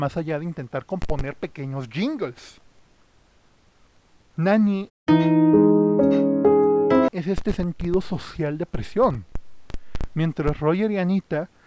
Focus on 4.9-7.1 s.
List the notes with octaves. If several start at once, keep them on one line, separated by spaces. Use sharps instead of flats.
E3 D#4
G#3
C#4
G#4
C4 E4